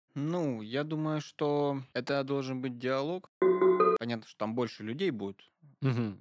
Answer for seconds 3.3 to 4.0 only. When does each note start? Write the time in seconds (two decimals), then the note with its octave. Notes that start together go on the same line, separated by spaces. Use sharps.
3.42 F#4
3.61 F#4
3.80 A4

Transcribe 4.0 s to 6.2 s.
Понятно, что там больше людей будет. Мгм.